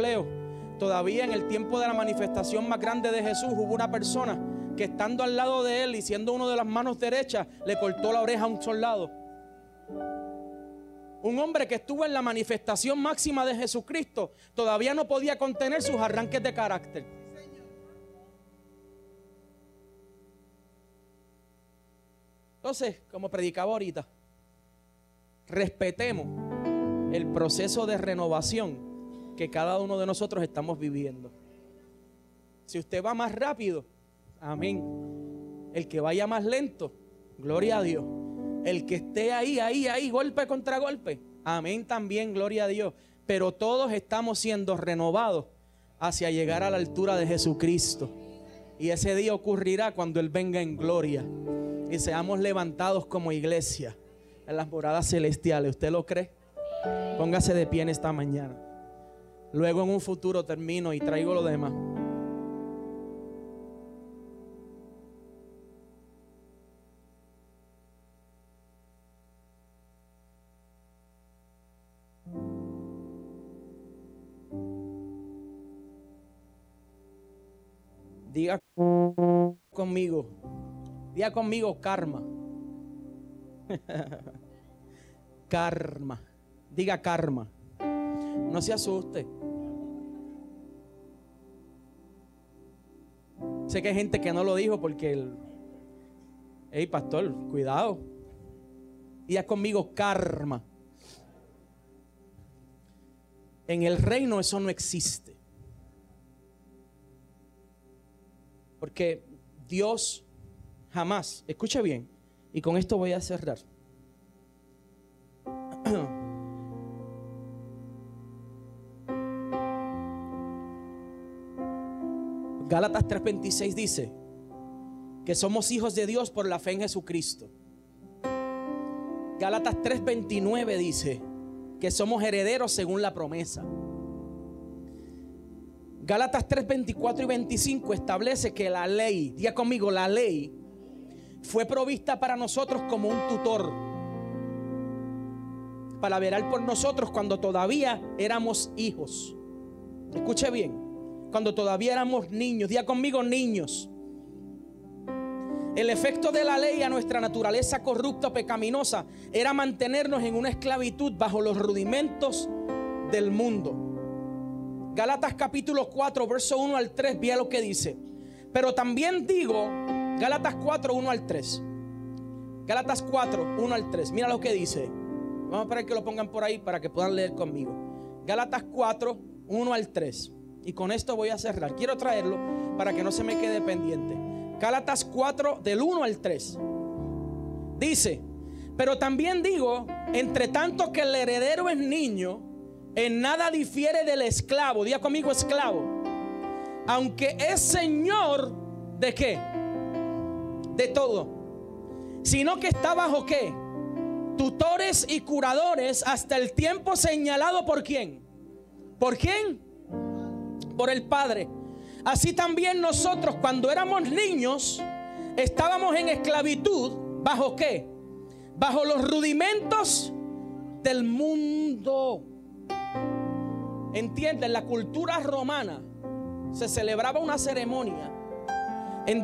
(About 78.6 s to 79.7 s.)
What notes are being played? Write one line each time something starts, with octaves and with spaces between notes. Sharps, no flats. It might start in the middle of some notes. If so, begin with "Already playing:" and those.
F3
F3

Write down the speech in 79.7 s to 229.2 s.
conmigo, diga conmigo karma. karma. Diga karma. No se asuste. Sé que hay gente que no lo dijo porque el. Hey, pastor, cuidado. Diga conmigo karma. En el reino eso no existe. Porque Dios jamás, escuche bien, y con esto voy a cerrar. Gálatas 3:26 dice que somos hijos de Dios por la fe en Jesucristo. Gálatas 3:29 dice que somos herederos según la promesa. Gálatas 3, 24 y 25 establece que la ley, diga conmigo, la ley fue provista para nosotros como un tutor para velar por nosotros cuando todavía éramos hijos. Escuche bien, cuando todavía éramos niños, diga conmigo niños. El efecto de la ley a nuestra naturaleza corrupta, pecaminosa, era mantenernos en una esclavitud bajo los rudimentos del mundo. Gálatas capítulo 4, verso 1 al 3, vea lo que dice. Pero también digo, Gálatas 4, 1 al 3. Gálatas 4, 1 al 3. Mira lo que dice. Vamos a esperar que lo pongan por ahí para que puedan leer conmigo. Gálatas 4, 1 al 3. Y con esto voy a cerrar. Quiero traerlo para que no se me quede pendiente. Gálatas 4 del 1 al 3. Dice, pero también digo, entre tanto que el heredero es niño, en nada difiere del esclavo. Diga conmigo esclavo. Aunque es señor de qué? De todo. Sino que está bajo qué? Tutores y curadores hasta el tiempo señalado por quién. ¿Por quién? Por el Padre. Así también nosotros cuando éramos niños estábamos en esclavitud. ¿Bajo qué? Bajo los rudimentos del mundo. Entienden, la cultura romana se celebraba una ceremonia en